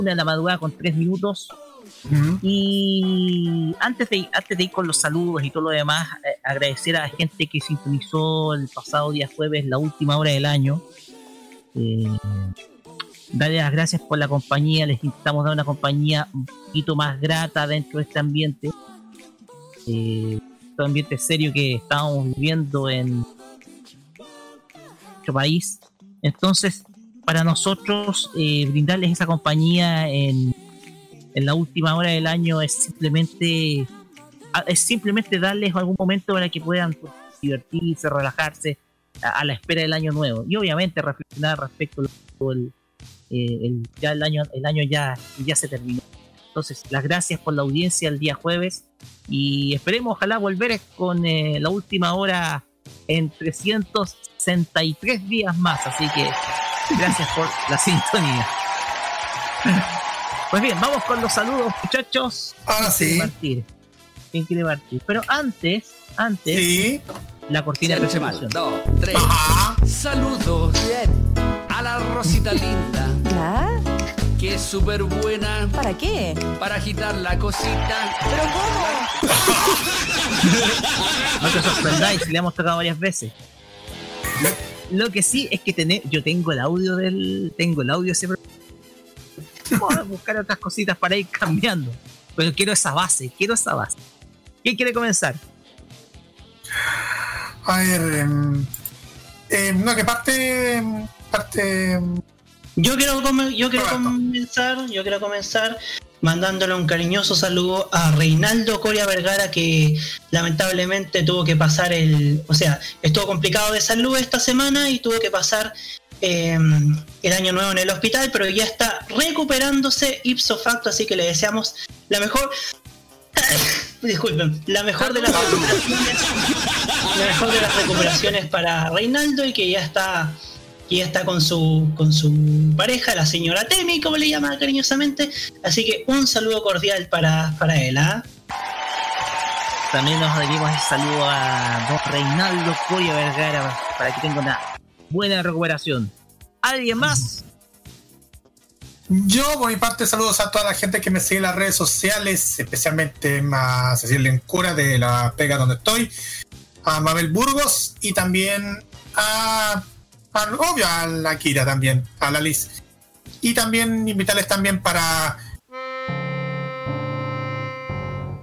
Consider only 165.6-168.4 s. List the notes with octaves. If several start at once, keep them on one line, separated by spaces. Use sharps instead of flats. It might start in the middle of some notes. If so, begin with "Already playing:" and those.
C4
C#3 F3
A2 C#3 D4
G#1 F#2 C#3